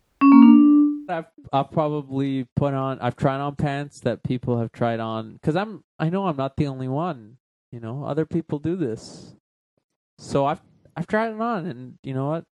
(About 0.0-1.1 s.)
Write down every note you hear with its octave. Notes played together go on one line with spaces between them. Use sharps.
C#4
A#3
D4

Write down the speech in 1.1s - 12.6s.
I've I've probably put on I've tried on pants that people have tried on because I'm I know I'm not the only one. You know, other people do this. So I've I've tried it on, and you know what?